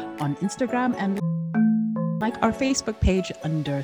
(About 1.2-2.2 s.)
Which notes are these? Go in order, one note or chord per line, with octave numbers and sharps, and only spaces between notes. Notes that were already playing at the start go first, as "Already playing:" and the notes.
Already playing: E3
A3
E3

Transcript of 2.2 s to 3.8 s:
like our Facebook page under